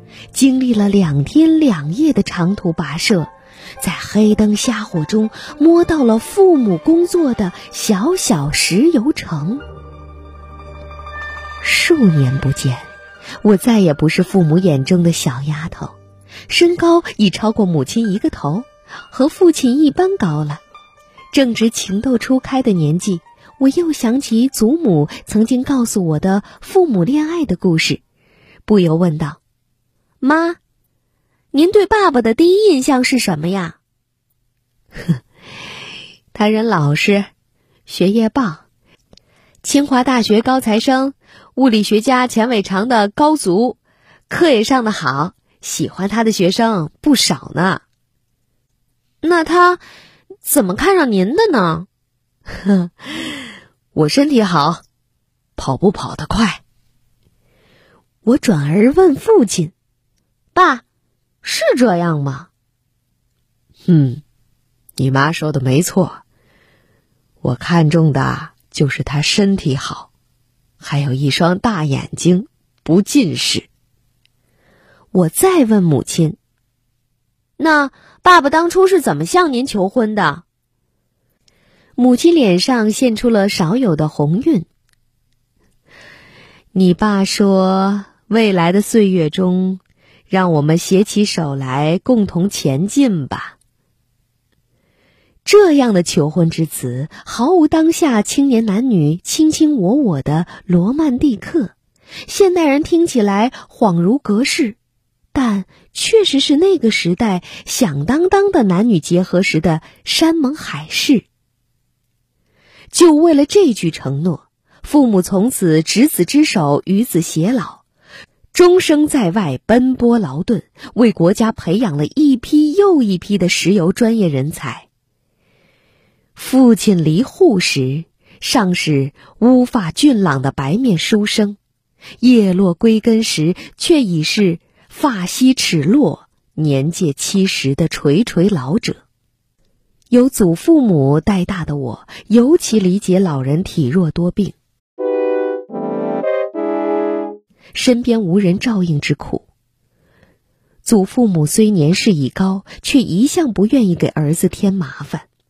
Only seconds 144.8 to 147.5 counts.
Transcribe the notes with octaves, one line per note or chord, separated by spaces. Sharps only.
D#4 F#4 G4 B4
E3 G3 A3 B3 C4 D4
G4 C5 C#5 D#5
G#3 D4 E4 G#4